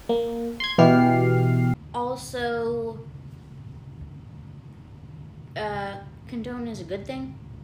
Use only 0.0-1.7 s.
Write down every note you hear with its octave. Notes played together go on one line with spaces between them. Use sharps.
A#3
C6 G#6
B2 E3 G4 F6 C7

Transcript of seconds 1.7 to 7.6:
also uh, condone is a good thing?